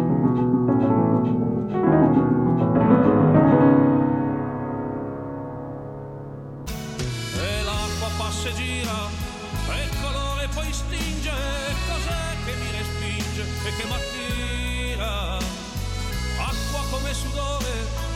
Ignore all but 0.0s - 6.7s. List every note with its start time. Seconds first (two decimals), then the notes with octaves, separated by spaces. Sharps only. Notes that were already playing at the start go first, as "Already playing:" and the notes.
Already playing: B2 E3 D#4
0.09 C#2
0.23 B2
0.38 B2
0.53 B2
0.68 A2 C#4
0.83 A2
0.90 A3
0.98 E3
1.12 B2
1.27 E1
1.42 E1
1.57 E1
1.72 E1 F#4
1.83 D#2 E4
1.92 D#4
2.01 B2 C#4
2.16 B2
2.31 B2
2.46 E3
2.60 A2
2.75 B1
2.80 A3
2.90 G#1 B3
3.05 G#2
3.20 D#3
3.34 C#2 D#4
3.43 C#4
3.50 C#2 B3
3.61 C#4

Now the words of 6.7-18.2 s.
e l'acqua passa e gira, e colore poi stinge, cos'è che mi respinge e che m'attira? Acqua come sudore,